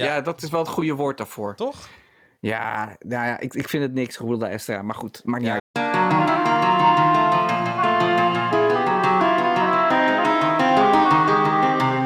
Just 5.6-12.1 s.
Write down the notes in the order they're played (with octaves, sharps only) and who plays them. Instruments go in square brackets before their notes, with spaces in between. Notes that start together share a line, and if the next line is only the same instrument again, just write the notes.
[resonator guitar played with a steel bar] A#3 [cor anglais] D4
[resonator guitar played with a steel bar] F#3
[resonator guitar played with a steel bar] D#3 [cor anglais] F#4
[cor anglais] F4
[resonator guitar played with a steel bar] D#3 [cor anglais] E4
[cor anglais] F4
[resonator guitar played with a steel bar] A#3
F#3
D#3
D#3
A3
F3
A#2
A#2
[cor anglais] F#4
[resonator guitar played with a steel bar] A3 [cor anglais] F4
[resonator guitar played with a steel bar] F3
[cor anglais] F4
[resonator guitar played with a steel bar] A#2
[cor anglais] F4
[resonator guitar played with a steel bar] A#2
[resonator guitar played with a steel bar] E4 [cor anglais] G#4
[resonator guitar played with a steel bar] B3
[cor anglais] G4
[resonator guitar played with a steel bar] F#3
[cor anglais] G4
[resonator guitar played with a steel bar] F#3
[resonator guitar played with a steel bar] E4 [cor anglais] F4
[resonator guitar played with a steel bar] B3
[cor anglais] F4
[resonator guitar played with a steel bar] F#3
[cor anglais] D#4
E4
[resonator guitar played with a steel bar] F#3
[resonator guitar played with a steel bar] C4 [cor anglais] D#4
[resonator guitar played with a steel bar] G#3
[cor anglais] F4
[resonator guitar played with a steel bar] D#4 [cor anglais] E4
[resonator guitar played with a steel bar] D#3
[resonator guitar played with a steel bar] C4 [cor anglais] F4
[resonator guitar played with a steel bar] G#3
[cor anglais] G4
[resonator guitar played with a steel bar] D#4
[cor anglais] F#4
[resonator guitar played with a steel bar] D#3
[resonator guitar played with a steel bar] G#3 [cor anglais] G4
[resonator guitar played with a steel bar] D#3
[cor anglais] G4
[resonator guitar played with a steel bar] C4
[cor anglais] G4
[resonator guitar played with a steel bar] C3
[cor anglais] G4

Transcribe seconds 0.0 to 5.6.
Ja. dat is wel het goede woord daarvoor. Toch? Ja, nou ja, ik, ik vind het niks, Roel de Estra. Maar goed, maakt niet uit.